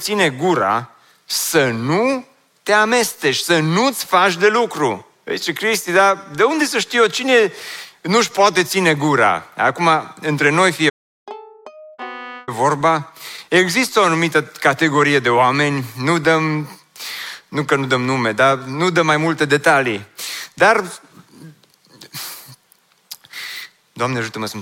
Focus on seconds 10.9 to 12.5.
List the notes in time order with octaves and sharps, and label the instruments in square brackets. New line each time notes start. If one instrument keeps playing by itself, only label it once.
[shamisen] G#4 A4
D#5
[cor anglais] B3 [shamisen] C4 F#4